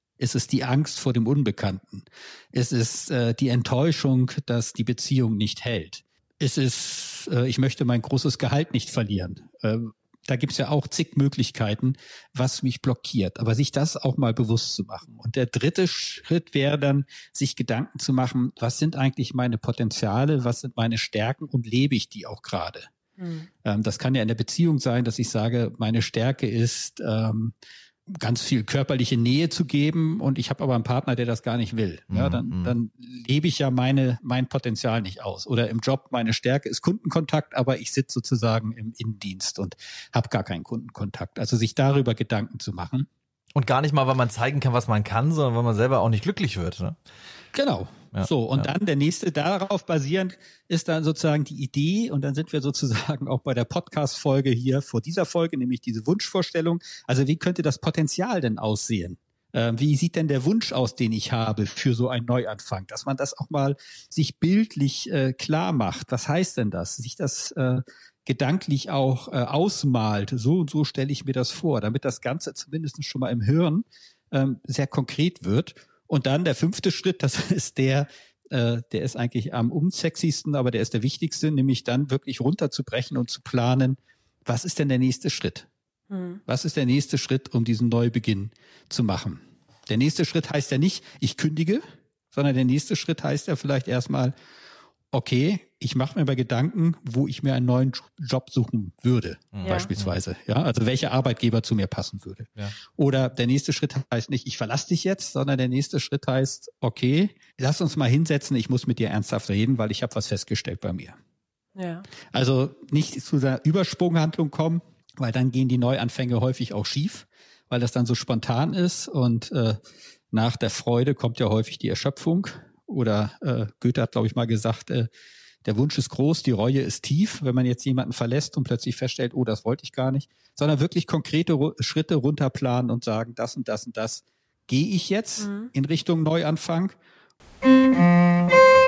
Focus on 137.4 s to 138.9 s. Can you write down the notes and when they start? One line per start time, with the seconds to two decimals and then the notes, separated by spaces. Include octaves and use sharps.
137.63 C4
137.95 F3
138.50 C5